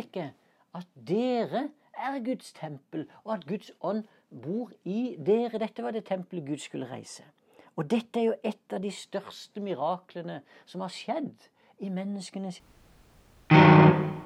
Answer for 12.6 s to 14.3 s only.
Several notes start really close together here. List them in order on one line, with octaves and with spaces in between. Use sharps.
D#3 F#3 G2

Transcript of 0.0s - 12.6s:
ikke at dere er Guds tempel, og at Guds ånd bor i dere? Dette var det tempelet Gud skulle reise. Og dette er jo et av de største miraklene som har skjedd i menneskenes